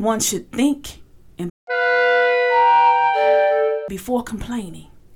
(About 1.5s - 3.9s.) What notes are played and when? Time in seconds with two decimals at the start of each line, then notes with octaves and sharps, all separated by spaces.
1.70 B4 F5
2.49 G5 A#5
3.15 A4 D5
3.48 A4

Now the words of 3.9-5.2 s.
before complaining,